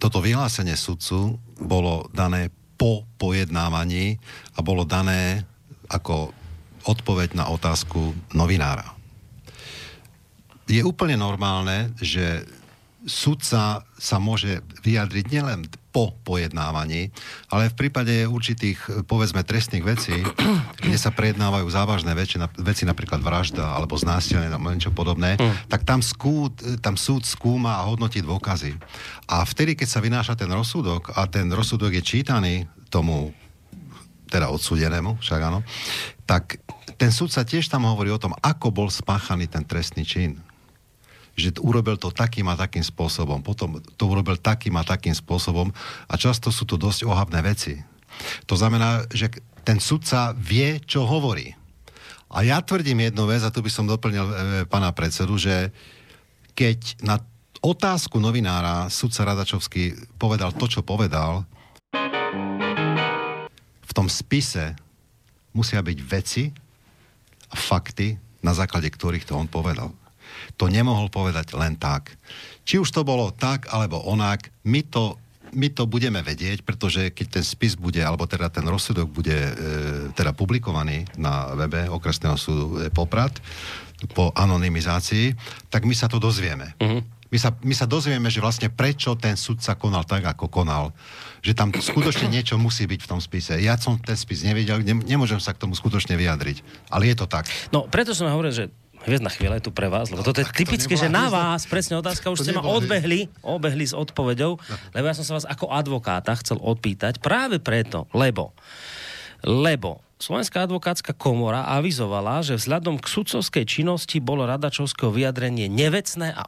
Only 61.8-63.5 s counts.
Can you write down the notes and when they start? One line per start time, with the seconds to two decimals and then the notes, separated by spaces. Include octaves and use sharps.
61.94 C#4 B4 C#5 D#5 C6
62.13 G#4 A#4 D5 F#5
62.33 G2
62.60 G#3 A#4 B4 D5
62.77 D#3 G#4 A4 G#5
62.95 G4 A#4 B4 D#5 F#5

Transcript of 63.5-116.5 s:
v tom spise musia byť veci a fakty, na základe ktorých to on povedal. To nemohol povedať len tak. Či už to bolo tak, alebo onak, my to, my to budeme vedieť, pretože keď ten spis bude, alebo teda ten rozsudok bude e, teda publikovaný na webe okresného súdu e, Poprad po anonymizácii, tak my sa to dozvieme. Uh-huh. My sa, my sa dozvieme, že vlastne prečo ten sudca konal tak, ako konal. Že tam skutočne niečo musí byť v tom spise. Ja som ten spis nevedel, ne, nemôžem sa k tomu skutočne vyjadriť. Ale je to tak. No, preto som hovoril, že hviezdna chvíľa je tu pre vás, lebo toto je to typické, nebola že na vás, presne otázka, už to ste ma odbehli, obehli s odpoveďou, lebo ja som sa vás ako advokáta chcel odpýtať práve preto, lebo, lebo Slovenská advokátska komora avizovala, že vzhľadom k sudcovskej činnosti bolo radačovského vyjadrenie nevecné a